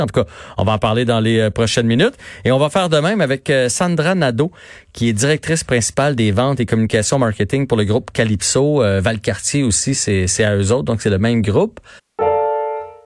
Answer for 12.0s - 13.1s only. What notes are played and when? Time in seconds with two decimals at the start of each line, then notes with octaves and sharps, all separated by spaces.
12.19 A4 A#4 D5 F5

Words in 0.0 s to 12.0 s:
En tout cas, on va en parler dans les prochaines minutes et on va faire de même avec Sandra Nadeau qui est directrice principale des ventes et communications marketing pour le groupe Calypso. Euh, Valcartier aussi, c'est à eux autres, donc c'est le même groupe.